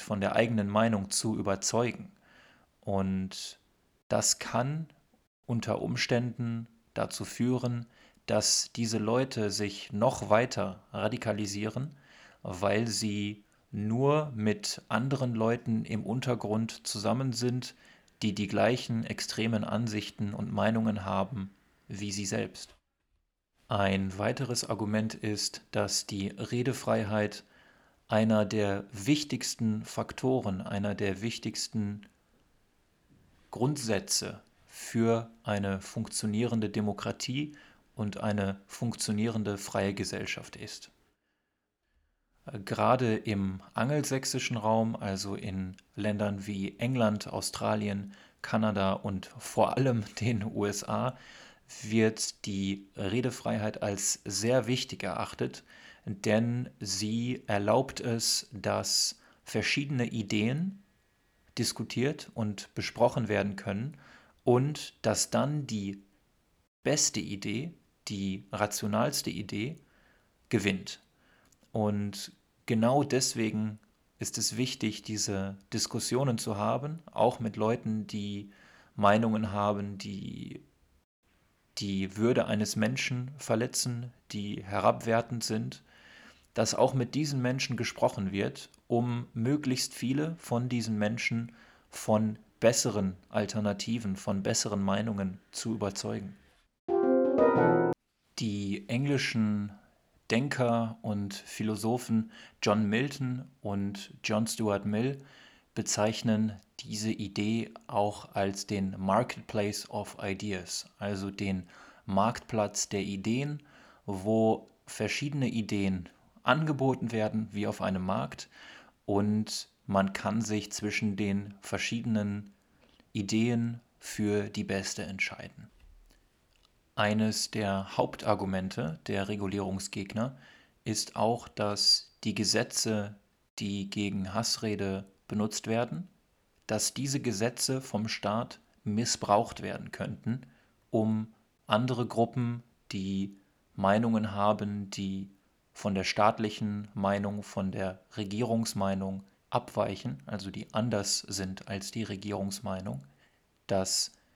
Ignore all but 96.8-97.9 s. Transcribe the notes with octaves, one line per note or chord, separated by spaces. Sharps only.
F4 G4
C4
C#4
B3 A#4 B4 D#5
B2 E3 F3 D#4 A4 F#5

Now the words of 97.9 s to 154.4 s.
Die englischen Denker und Philosophen John Milton und John Stuart Mill bezeichnen diese Idee auch als den Marketplace of Ideas, also den Marktplatz der Ideen, wo verschiedene Ideen angeboten werden wie auf einem Markt und man kann sich zwischen den verschiedenen Ideen für die beste entscheiden. Eines der Hauptargumente der Regulierungsgegner ist auch, dass die Gesetze, die gegen Hassrede benutzt werden, dass diese Gesetze vom Staat missbraucht werden könnten, um andere Gruppen, die Meinungen haben, die von der staatlichen Meinung, von der Regierungsmeinung abweichen, also die anders sind als die Regierungsmeinung, dass